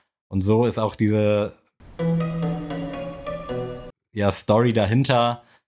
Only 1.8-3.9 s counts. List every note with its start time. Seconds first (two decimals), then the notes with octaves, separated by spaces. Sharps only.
1.99 E3
2.21 D#5
2.43 D3
2.70 C#3
2.94 C#4
3.27 D5
3.49 B2